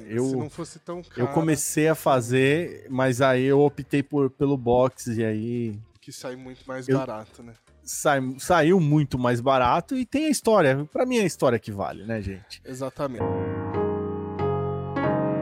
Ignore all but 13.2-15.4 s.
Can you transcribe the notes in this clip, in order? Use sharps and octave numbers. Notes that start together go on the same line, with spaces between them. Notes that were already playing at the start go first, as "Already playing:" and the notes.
Already playing: G#1 F#2 D#3 A#4
F#2 D#3 G#3 G#4
F#1 F#2 C#3 G#4
C#4
F#1 F#2 D#3 G#3 D#4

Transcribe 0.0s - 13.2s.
Linda. Eu, Se não fosse tão cara, Eu comecei a fazer, mas aí eu optei por, pelo box e aí... Que sai muito mais eu, barato, né? sai, saiu muito mais barato e tem a história. Para mim é a história que vale, né, gente? Exatamente.